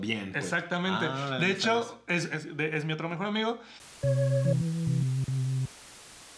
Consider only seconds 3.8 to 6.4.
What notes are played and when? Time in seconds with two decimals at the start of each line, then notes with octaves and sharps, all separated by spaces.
4.03 C3 C#5
4.45 E3
4.87 C3
5.28 C3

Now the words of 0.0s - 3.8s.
bien. pues. Exactamente. Ah, de hecho, es, es, de- es mi otro mejor amigo.